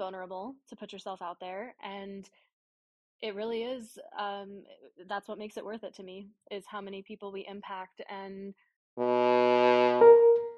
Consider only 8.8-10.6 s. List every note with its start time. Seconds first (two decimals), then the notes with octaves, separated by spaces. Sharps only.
8.99 B2
10.01 A#4